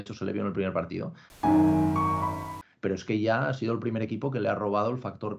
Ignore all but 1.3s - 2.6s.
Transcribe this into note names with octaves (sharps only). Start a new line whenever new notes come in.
G#1 F#2 D#3 G#5
C#6
B5